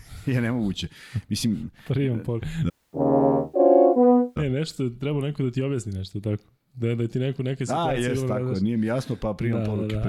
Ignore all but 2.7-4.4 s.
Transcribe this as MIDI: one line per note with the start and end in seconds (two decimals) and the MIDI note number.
2.95 3.39 39
2.95 3.39 49
3.55 3.89 61
3.55 3.89 62
3.55 3.89 65
3.55 3.89 66
3.55 3.89 72
3.55 3.89 73
3.96 4.19 59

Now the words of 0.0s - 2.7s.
je nemoguće. Mislim... Primam poruke. Da.